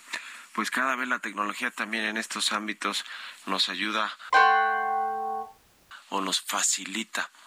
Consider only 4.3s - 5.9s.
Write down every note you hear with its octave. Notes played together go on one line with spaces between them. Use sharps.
A3 F#5 G5 C6